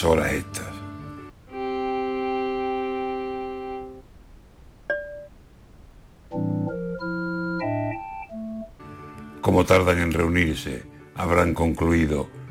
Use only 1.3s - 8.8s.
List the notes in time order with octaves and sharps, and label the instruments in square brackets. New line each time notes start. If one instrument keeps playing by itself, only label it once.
[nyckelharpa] C4 G4
[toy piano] D5
[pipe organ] A2 E3 G3 C4 D4
F3 A#4
F3 E4 F6
A2 D4 D#5 E5 G5 A5
G5 A5
A3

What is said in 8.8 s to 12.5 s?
Como tardan en reunirse, habrán concluido,